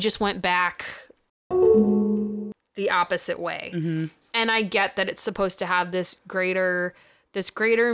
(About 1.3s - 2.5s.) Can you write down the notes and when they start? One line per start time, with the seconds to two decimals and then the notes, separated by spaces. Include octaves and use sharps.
1.51 F#4
1.62 A4
1.74 G#3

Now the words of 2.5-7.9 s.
the opposite way. Mm-hmm. And I get that it's supposed to have this greater this greater